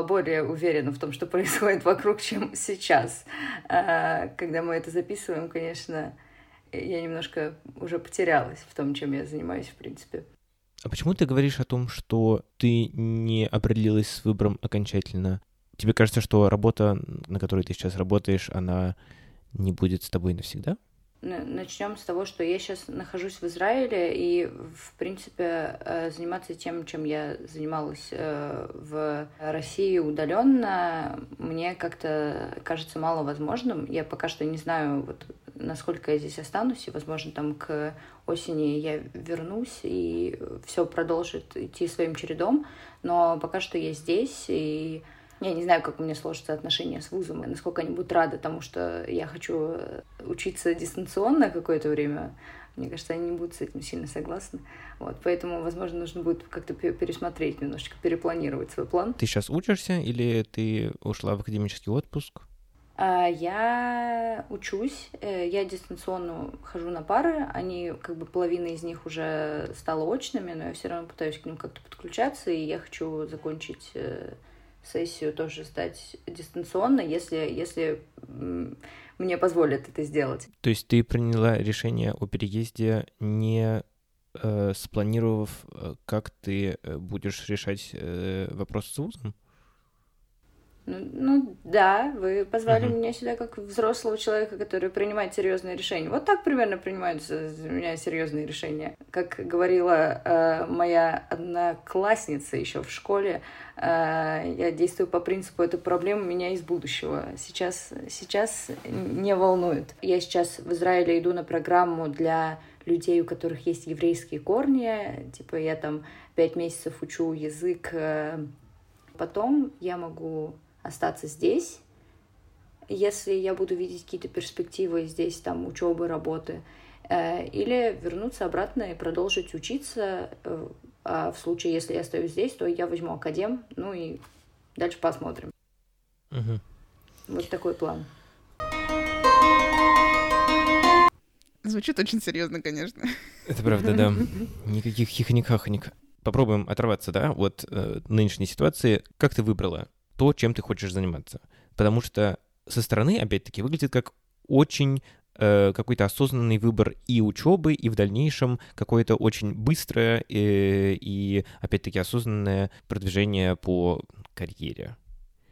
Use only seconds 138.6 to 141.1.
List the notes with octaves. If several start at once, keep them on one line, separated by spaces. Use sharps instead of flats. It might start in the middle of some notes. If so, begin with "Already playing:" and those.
Already playing: D#5
D#4
D#4
D#5
C5 A#5
D#4
D#4
A#5
D#4 C6
D#4
D#5
C5
D#4
D#4
F4 C6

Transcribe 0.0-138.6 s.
более уверена в том, что происходит вокруг, чем сейчас. Э, когда мы это записываем, конечно, я немножко уже потерялась в том, чем я занимаюсь, в принципе. А почему ты говоришь о том, что ты не определилась с выбором окончательно? Тебе кажется, что работа, на которой ты сейчас работаешь, она не будет с тобой навсегда? Начнем с того, что я сейчас нахожусь в Израиле, и, в принципе, э, заниматься тем, чем я занималась э, в России удаленно, мне как-то кажется маловозможным. Я пока что не знаю, вот, насколько я здесь останусь, и, возможно, там к осени я вернусь, и все продолжит идти своим чередом, но пока что я здесь, и я не знаю, как у меня сложатся отношения с вузом, и насколько они будут рады тому, что я хочу учиться дистанционно какое-то время. Мне кажется, они не будут с этим сильно согласны. Вот, поэтому, возможно, нужно будет как-то пересмотреть, немножечко перепланировать свой план. Ты сейчас учишься или ты ушла в академический отпуск? А, я учусь, э, я дистанционно хожу на пары, они как бы половина из них уже стала очными, но я все равно пытаюсь к ним как-то подключаться, и я хочу закончить э, сессию тоже сдать дистанционно, если, если мне позволят это сделать. То есть ты приняла решение о переезде не э, спланировав, э, как ты будешь решать э, вопрос с вузом? Ну, ну да, вы позвали uh-huh. меня сюда как взрослого человека, который принимает серьезные решения. Вот так примерно принимаются у меня серьезные решения. Как говорила э, моя одноклассница еще в школе, э, я действую по принципу «это проблема меня из будущего». Сейчас, сейчас не волнует. Я сейчас в Израиле иду на программу для людей, у которых есть еврейские корни. Типа я там пять месяцев учу язык. Э, потом я могу остаться здесь, если я буду видеть какие-то перспективы здесь, там, учебы, работы, э, или вернуться обратно и продолжить учиться. Э, а в случае, если я остаюсь здесь, то я возьму академ, ну и дальше посмотрим. Угу. Вот такой план.